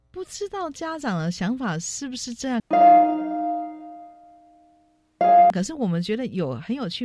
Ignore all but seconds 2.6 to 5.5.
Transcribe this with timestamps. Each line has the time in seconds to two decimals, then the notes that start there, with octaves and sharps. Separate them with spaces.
2.70 D#4 F5
5.21 G#4 F5